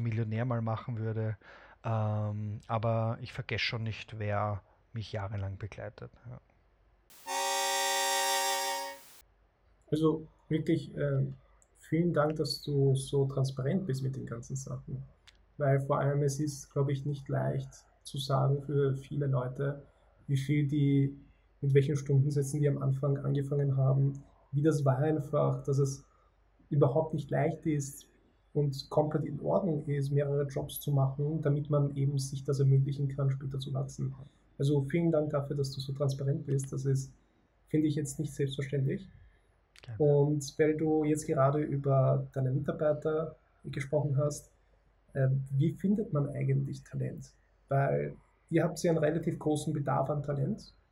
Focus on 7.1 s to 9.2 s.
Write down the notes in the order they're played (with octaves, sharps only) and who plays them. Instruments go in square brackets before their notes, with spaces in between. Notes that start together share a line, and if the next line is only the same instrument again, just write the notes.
[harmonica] C#4 G4 A#5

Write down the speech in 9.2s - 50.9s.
Also wirklich äh, vielen Dank, dass du so transparent bist mit den ganzen Sachen. Weil vor allem es ist, glaube ich, nicht leicht zu sagen für viele Leute, wie viel die, mit welchen Stundensätzen die am Anfang angefangen haben, wie das war einfach, dass es überhaupt nicht leicht ist, und komplett in Ordnung ist, mehrere Jobs zu machen, damit man eben sich das ermöglichen kann, später zu wachsen. Also vielen Dank dafür, dass du so transparent bist. Das ist, finde ich, jetzt nicht selbstverständlich. Okay. Und weil du jetzt gerade über deine Mitarbeiter gesprochen hast, äh, wie findet man eigentlich Talent? Weil ihr habt ja einen relativ großen Bedarf an Talent,